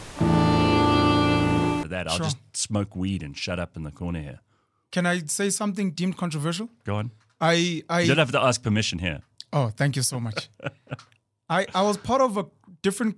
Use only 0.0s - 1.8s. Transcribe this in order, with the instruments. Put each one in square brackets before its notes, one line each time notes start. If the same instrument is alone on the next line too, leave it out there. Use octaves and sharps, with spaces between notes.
[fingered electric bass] E2 A2 E3 [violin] D4